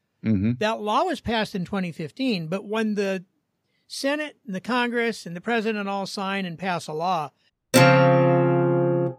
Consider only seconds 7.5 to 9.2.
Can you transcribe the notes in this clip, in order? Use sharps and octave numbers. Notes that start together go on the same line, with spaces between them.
C#3 F3 C4